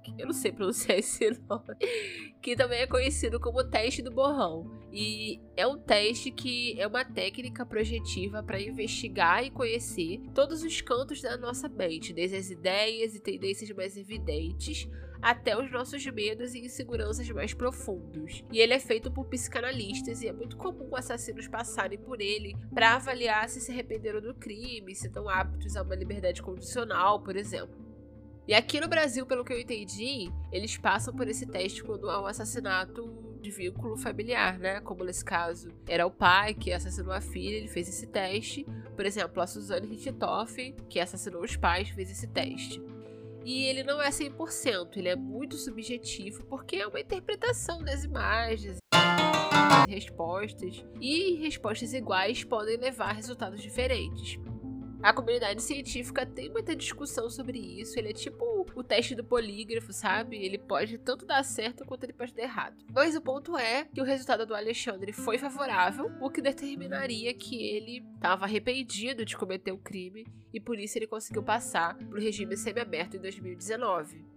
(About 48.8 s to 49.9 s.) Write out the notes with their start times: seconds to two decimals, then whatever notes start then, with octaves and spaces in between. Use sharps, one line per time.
48.92 F3 D5 F5
49.18 D#4
49.33 G4
49.51 G3 D4
49.70 C#3 A#3 C4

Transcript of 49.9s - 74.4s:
e respostas, e respostas iguais podem levar a resultados diferentes. A comunidade científica tem muita discussão sobre isso. Ele é tipo o teste do polígrafo, sabe? Ele pode tanto dar certo quanto ele pode dar errado. Mas o ponto é que o resultado do Alexandre foi favorável, o que determinaria que ele estava arrependido de cometer o crime e por isso ele conseguiu passar para o regime semiaberto em 2019.